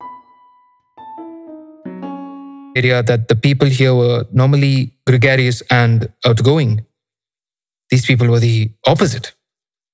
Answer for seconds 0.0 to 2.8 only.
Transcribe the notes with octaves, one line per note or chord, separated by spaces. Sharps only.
B5
A5
E4
D#4
F#3
C#4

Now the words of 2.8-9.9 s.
area that the people here were normally gregarious and outgoing. These people were the opposite.